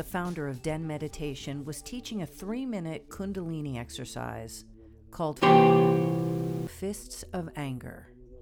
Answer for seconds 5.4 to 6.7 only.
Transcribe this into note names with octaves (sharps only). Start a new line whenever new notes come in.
C2 A#2 E3 G4 C#5 C6